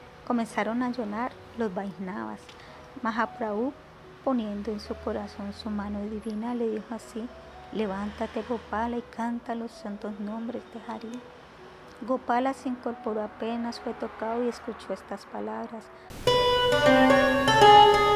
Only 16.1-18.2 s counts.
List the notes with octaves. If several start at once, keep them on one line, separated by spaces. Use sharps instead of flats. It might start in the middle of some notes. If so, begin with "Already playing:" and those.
B4
D4
C4
C#5
A4
G#4
G#4